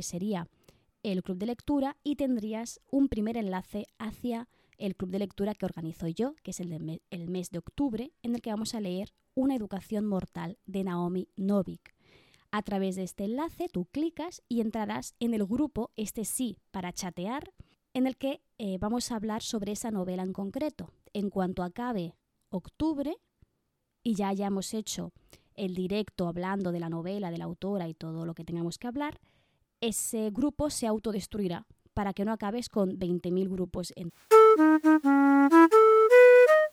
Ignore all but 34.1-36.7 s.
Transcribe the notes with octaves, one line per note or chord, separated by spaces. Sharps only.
A4
D#4
D#4
C#4
E4
A4
B4
D#5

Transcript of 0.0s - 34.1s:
sería el club de lectura y tendrías un primer enlace hacia el club de lectura que organizo yo, que es el, de mes de octubre, en el que vamos a leer Una educación mortal de Naomi Novik. A través de este enlace tú clicas y entrarás en el grupo, este sí, para chatear, en el que eh, vamos a hablar sobre esa novela en concreto. En cuanto acabe octubre y ya hayamos hecho el directo hablando de la novela, de la autora y todo lo que tengamos que hablar, ese grupo se autodestruirá para que no acabes con 20.000 grupos en